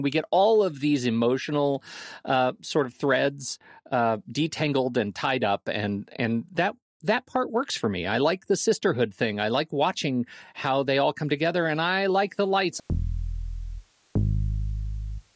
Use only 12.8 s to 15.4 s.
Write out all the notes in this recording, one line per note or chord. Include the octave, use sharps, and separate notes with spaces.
E1
G#1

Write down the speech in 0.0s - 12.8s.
We get all of these emotional uh, sort of threads uh, detangled and tied up, and and that that part works for me. I like the sisterhood thing. I like watching how they all come together, and I like the lights.